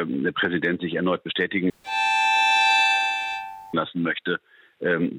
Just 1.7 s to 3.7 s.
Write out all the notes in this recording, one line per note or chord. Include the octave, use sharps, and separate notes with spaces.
G5 A5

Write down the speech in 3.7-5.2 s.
lassen möchte, ähm,